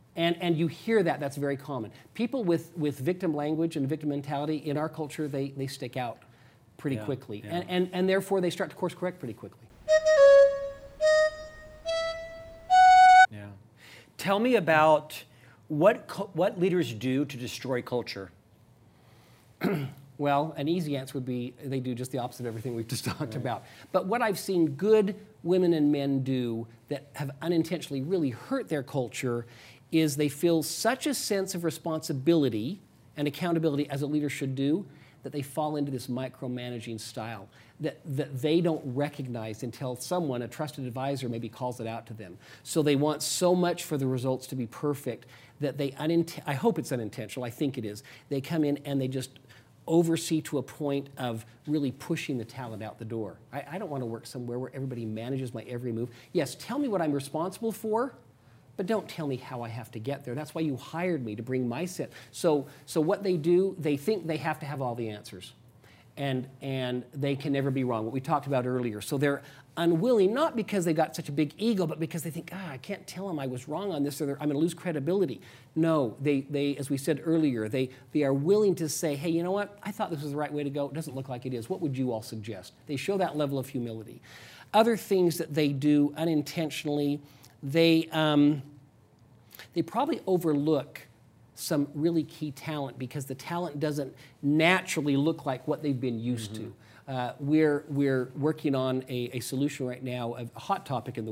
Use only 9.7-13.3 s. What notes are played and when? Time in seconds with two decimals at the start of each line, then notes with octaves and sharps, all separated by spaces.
9.88 D#5
10.05 D#5
10.17 C#5
11.00 D#5
11.86 E5
12.70 F#5